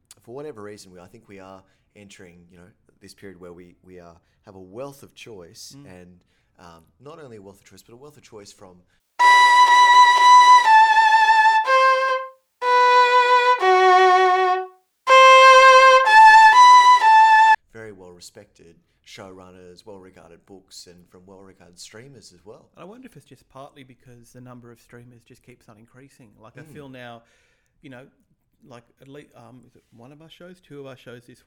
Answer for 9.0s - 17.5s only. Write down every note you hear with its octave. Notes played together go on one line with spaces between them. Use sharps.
B5
B5
B5
A5
C5
B4
F#4
C5
A5
B5
A5